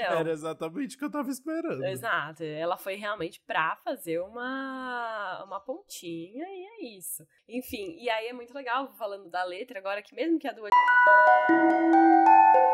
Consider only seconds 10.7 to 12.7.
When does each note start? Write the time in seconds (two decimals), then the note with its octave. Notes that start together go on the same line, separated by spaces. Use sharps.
10.72 B5
10.88 F#6
11.07 D#5
11.27 F#5
11.49 E4
11.70 F#5
11.93 G5
12.13 F#5
12.26 A5
12.54 C5